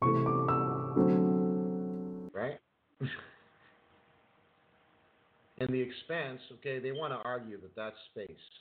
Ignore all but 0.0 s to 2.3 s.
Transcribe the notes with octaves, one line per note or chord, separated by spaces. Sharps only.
C3 E3 A3 C#6
D6
E6
D3 F#3 A3 C4